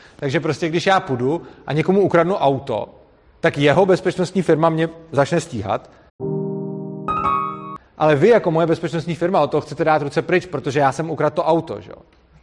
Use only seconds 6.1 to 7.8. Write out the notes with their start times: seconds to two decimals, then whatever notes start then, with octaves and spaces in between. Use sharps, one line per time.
6.20 C3 D#3 G3
7.08 D#6
7.17 E6
7.24 C#6 D#6